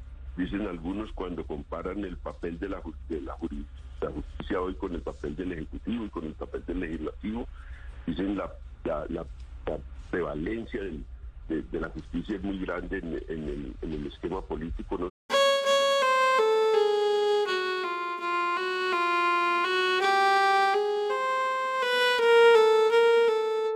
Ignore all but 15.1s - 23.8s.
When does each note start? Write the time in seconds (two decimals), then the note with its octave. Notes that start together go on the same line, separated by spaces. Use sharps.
15.30 C#5
15.66 C#5
16.02 C5
16.38 A4
16.74 G#4
17.47 F#4
17.83 F4
18.20 F4
18.56 F#4
18.92 F4
19.64 F#4
20.01 G4
20.74 G#4
21.10 C5
21.82 B4
22.19 A#4
22.55 A4
22.91 A#4
23.28 A4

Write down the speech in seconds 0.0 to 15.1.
dicen algunos cuando comparan el papel de la, de la, la justicia hoy con el papel del Ejecutivo y con el papel del Legislativo, dicen la, la- la prevalencia del- de, de la justicia es muy grande en, en el, en el esquema político, no